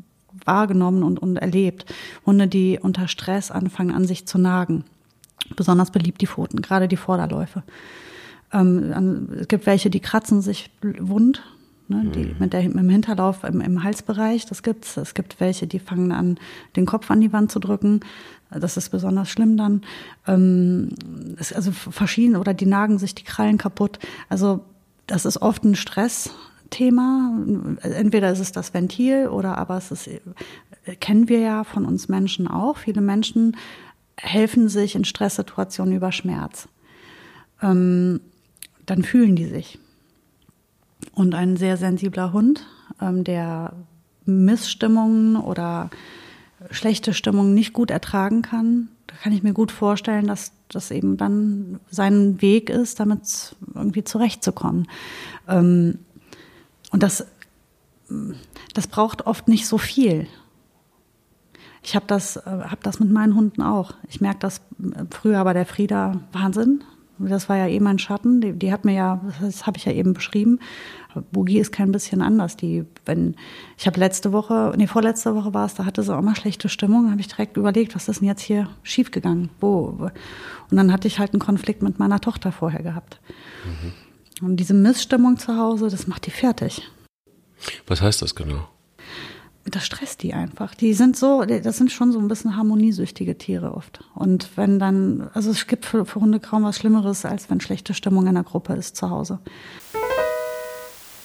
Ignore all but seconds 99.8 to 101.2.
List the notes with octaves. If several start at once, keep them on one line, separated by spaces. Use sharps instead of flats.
A4
B4
C5
B4 D#5